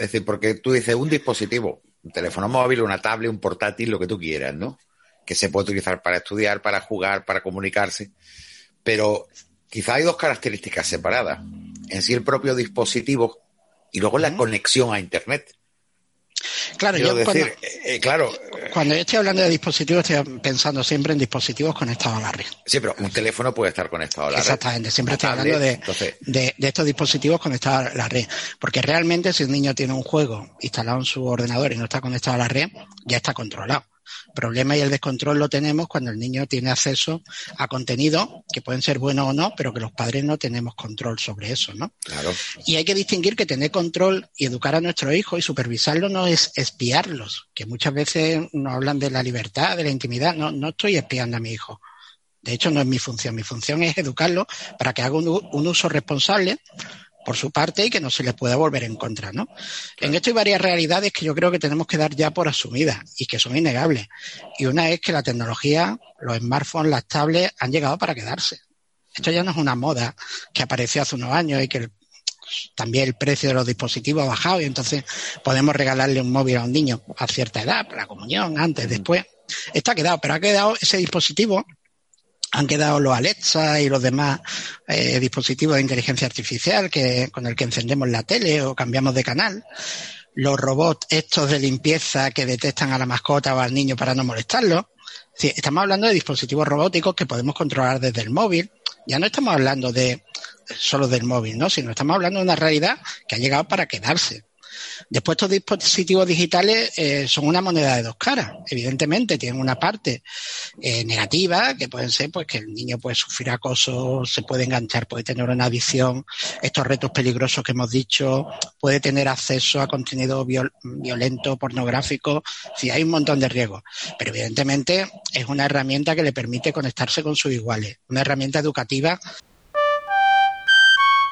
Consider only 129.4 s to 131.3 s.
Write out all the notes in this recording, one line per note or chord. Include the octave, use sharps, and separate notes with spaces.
D5
G5
G6
C#6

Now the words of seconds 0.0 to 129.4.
Es decir, porque tú dices un dispositivo, un teléfono móvil, una tablet, un portátil, lo que tú quieras, ¿no? Que se puede utilizar para estudiar, para jugar, para comunicarse. Pero quizá hay dos características separadas. En sí el propio dispositivo y luego la conexión a Internet. Claro, Quiero yo decir, cuando, eh, eh, claro, cuando yo estoy hablando de dispositivos, estoy pensando siempre en dispositivos conectados a la red. sí, pero un teléfono puede estar conectado a la red. Exactamente, siempre estoy hablando de, entonces, de, de estos dispositivos conectados a la red. Porque realmente si un niño tiene un juego instalado en su ordenador y no está conectado a la red, ya está controlado. El problema y el descontrol lo tenemos cuando el niño tiene acceso a contenido que pueden ser buenos o no, pero que los padres no tenemos control sobre eso, ¿no? claro. Y hay que distinguir que tener control y educar a nuestros hijos y supervisarlos no es espiarlos, que muchas veces nos hablan de la libertad, de la intimidad. No, no estoy espiando a mi hijo. De hecho, no es mi función. Mi función es educarlo para que haga un, uso responsable por su parte y que no se le pueda volver en contra, ¿no? En esto hay varias realidades que yo creo que tenemos que dar ya por asumidas y que son innegables. Y una es que la tecnología, los smartphones, las tablets han llegado para quedarse. Esto ya no es una moda que apareció hace unos años y que el- también el precio de los dispositivos ha bajado y entonces podemos regalarle un móvil a un niño a cierta edad, para la comunión, antes, después. Esto ha quedado, pero ha quedado ese dispositivo, han quedado los Alexa y los demás eh, dispositivos de inteligencia artificial que, con el que encendemos la tele o cambiamos de canal. Los robots estos de limpieza que detectan a la mascota o al niño para no molestarlo. Estamos hablando de dispositivos robóticos que podemos controlar desde el móvil. Ya no estamos hablando de solo del móvil, ¿no? Sino estamos hablando de una realidad que ha llegado para quedarse. Después estos dispositivos digitales eh, son una moneda de dos caras. Evidentemente tienen una parte eh, negativa, que pueden ser pues que el niño puede sufrir acoso, se puede enganchar, puede tener una adicción, estos retos peligrosos que hemos dicho, puede tener acceso a contenido viol- violento, pornográfico, sí, hay un montón de riesgos. Pero evidentemente es una herramienta que le permite conectarse con sus iguales, una herramienta educativa